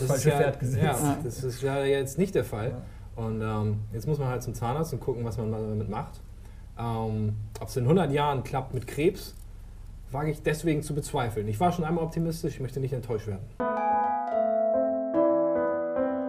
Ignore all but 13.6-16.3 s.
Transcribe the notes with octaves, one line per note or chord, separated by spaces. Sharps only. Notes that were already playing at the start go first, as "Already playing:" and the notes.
Already playing: A3 B3
G#5
B3
F5
F5
A3 E5
C4
E3 D5
B3
C4